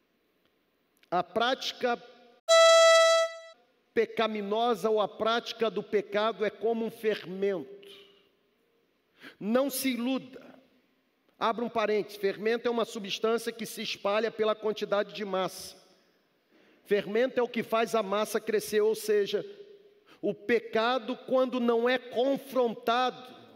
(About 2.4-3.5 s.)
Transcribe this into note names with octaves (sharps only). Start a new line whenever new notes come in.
E5